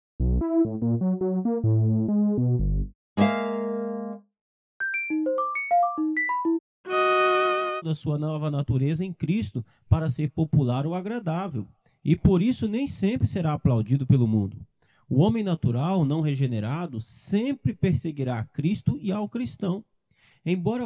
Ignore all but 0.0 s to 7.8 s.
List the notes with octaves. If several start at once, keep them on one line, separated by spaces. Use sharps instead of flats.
B1
E4
A2
A#2
F#3
F#3
A#3
A2
G#3
B2
G1
G#3 A#3 A#4 E5 F5
G6
D7
D#4
C5
D6
C#7
F5
D6
D#4
B6
B5
E4
F#4 D#5